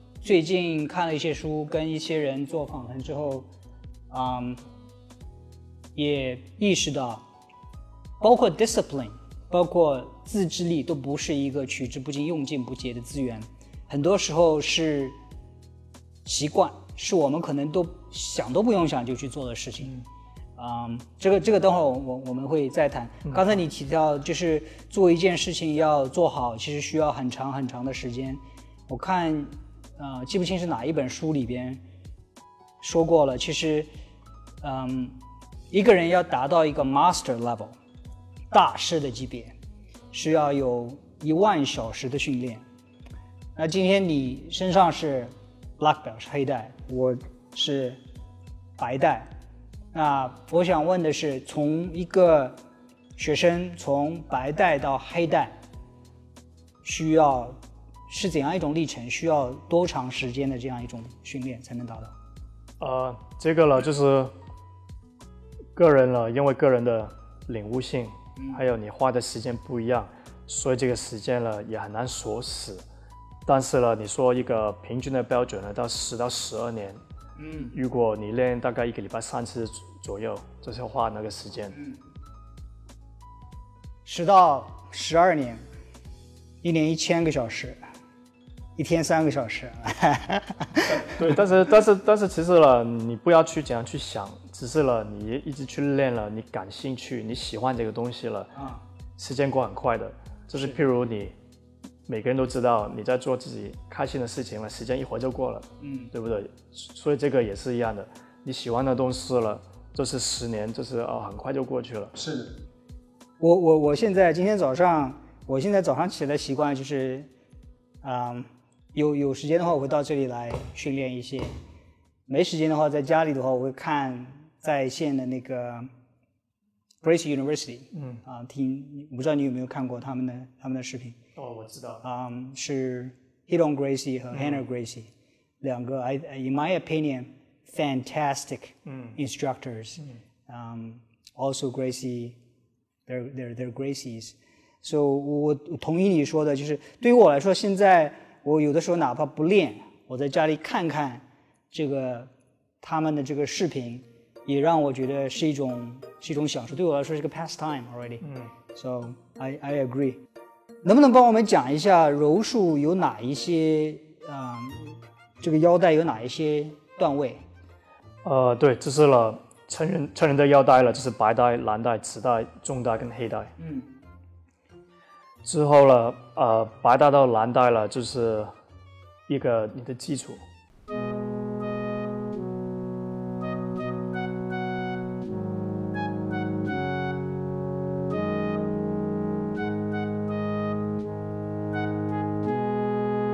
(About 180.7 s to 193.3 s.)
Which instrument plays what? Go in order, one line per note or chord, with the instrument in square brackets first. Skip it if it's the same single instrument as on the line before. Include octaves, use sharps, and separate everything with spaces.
[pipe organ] B2 G#3 D#5
D#5
B2 F#3
D#5
B2 F#3 D#5
F#5
F#5
G#2 D#3 F#3
G#5
F#5
F#2 C#3 F#3 F#5
F#2 D#3 G#3 D#5
G#2 D#3 G#3 F#5
F#5
D#5
G#2 D#3 G#3
F#5
G#4
B2 G#4
G#3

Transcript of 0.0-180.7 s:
最近看了一些书，跟一些人做访谈之后，嗯，也意识到，包括 discipline，包括自制力，都不是一个取之不尽、用尽不竭的资源，很多时候是习惯，是我们可能都想都不用想就去做的事情。嗯，这个这个等会儿我我我们会再谈。刚才你提到，就是做一件事情要做好，其实需要很长很长的时间。我看，呃，记不清是哪一本书里边说过了。其实，嗯，一个人要达到一个 master level 大师的级别，需要有一万小时的训练。那今天你身上是 black belt 黑带，我 是白带。那我想问的是，从一个学生从白带到黑带，需要是怎样一种历程？需要多长时间的这样一种训练才能达到？呃，这个了就是个人了，因为个人的领悟性，还有你花的时间不一样，所以这个时间呢也很难锁死。但是呢，你说一个平均的标准呢，到十到十二年。嗯，如果你练大概一个礼拜三次左右，就是要花那个时间。嗯，十到十二年，一年一千个小时，一天三个小时。对，但是但是但是，其实了，你不要去怎样去想，只是了，你一直去练了，你感兴趣，你喜欢这个东西了，啊，时间过很快的。就是譬如你。每个人都知道你在做自己开心的事情了，时间一会儿就过了，嗯，对不对？所以这个也是一样的，你喜欢的东西了，就是十年，就是哦，很快就过去了。是的，我我我现在今天早上，我现在早上起来的习惯就是，嗯，有有时间的话我会到这里来训练一些，没时间的话在家里的话我会看在线的那个。Gracie University，嗯啊，听，我不知道你有没有看过他们的他们的视频。哦，我知道。啊，是 hit on Gracie 和 Hannah Gracie 两个，I in my opinion fantastic instructors。嗯，also Gracie，they're they're they're Gracies。So 我同意你说的，就是对于我来说，现在我有的时候哪怕不练，我在家里看看这个他们的这个视频。也让我觉得是一种是一种享受，对我来说是个 pastime already。嗯，so I I agree。能不能帮我们讲一下柔术有哪一些啊？这个腰带有哪一些段位？呃，对，这是了成人成人的腰带了，就是白带、蓝带、紫带、中带跟黑带。嗯。之后了，呃，白带到蓝带了，就是一个你的基础，